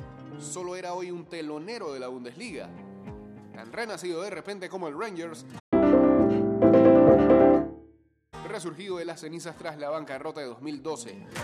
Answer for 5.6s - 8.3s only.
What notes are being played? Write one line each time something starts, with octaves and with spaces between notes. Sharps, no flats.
C2 C3 G3 E4
D4
C4
D4
A2 G3
A2 E3 G3 C4 E4
C4 E4
C4 E4
D4
D2 D3 G3 C4
D4
C4 E4
D4 G4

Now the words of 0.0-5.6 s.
solo era hoy un telonero de la Bundesliga. Tan renacido de repente como el Rangers,